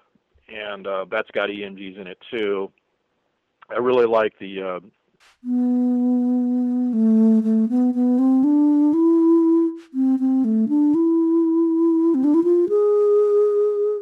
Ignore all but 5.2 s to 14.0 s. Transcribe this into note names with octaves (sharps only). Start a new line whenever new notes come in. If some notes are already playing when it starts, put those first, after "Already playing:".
B3
A3
A3
B3
B3
C4
D4
E4
C4
C4
A3
D4
E4
C4
D4
E4
F4
G#4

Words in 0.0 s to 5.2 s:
and uh, that's got EMGs in it too. I really like the uh,